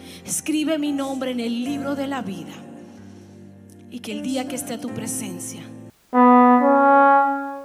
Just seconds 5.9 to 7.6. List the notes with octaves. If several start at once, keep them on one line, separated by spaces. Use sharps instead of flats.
B3
C#4